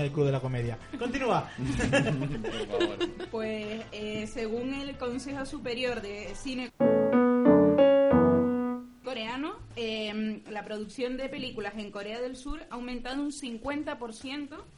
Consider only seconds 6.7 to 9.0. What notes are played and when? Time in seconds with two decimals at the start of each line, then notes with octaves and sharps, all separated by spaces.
6.80 E2 B2 A3 C#4
7.13 B3
7.45 F#2 D3 A3 D4
7.78 C#4
8.10 F#1 F#2 E3 B3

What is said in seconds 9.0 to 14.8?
Coreano, eh, la producción de películas en Corea del Sur ha aumentado un 50%